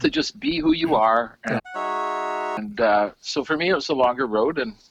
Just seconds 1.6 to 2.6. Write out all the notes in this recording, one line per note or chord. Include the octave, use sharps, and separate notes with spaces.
F#5
G#3 D#4 F#4 C#5 E5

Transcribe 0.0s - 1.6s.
to just be who you are, Yeah.